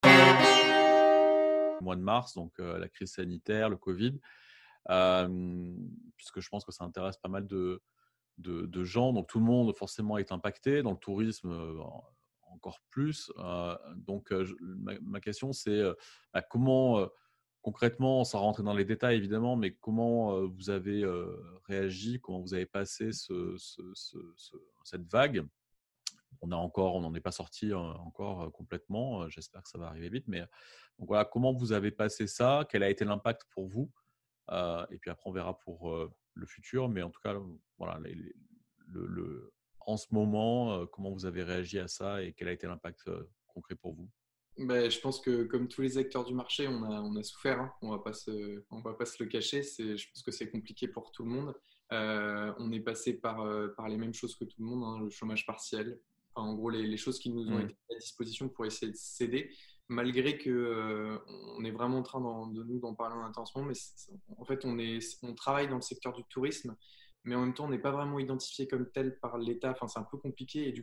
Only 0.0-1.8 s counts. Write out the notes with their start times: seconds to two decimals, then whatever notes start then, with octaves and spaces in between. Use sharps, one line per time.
0.03 C3 F#3 C4
0.39 D#4 G4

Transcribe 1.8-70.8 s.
mois de mars, donc la crise sanitaire, le Covid, puisque je pense que ça intéresse pas mal de, gens. Donc tout le monde forcément est impacté, dans le tourisme encore plus. Donc ma, question c'est bah, comment concrètement, sans rentrer dans les détails évidemment, mais comment euh, vous avez euh, réagi, comment vous avez passé ce- ce- ce- ce- cette vague? On n'en est pas sorti euh, encore complètement. J'espère que ça va arriver vite. Mais voilà, comment vous avez passé ça? Quel a été l'impact pour vous? Et puis après, on verra pour le futur. Mais en tout cas, voilà, en ce moment, comment vous avez réagi à ça et quel a été l'impact concret pour vous? Ben, je pense que comme tous les acteurs du marché, on a, on a souffert. hein. On va on va pas se le cacher. Je pense que c'est compliqué pour tout le monde. Euh, on est passé par, euh, par les mêmes choses que tout le monde, hein, le chômage partiel. Enfin, en gros, les, les choses qui nous ont Mm. été à disposition pour essayer de s'aider, malgré que euh, on est vraiment en train d'en- de nous d'en parler intensement. Mais en fait, on est, on travaille dans le secteur du tourisme, mais en même temps, on n'est pas vraiment identifié comme tel par l'État. Enfin, c'est un peu compliqué et du